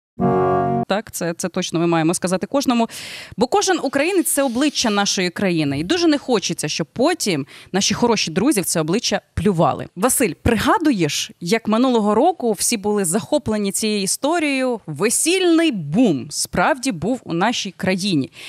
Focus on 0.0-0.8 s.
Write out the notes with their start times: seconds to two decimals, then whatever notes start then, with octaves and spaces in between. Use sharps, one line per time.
0.20 F#2 C#3 F#3 A#3 F#4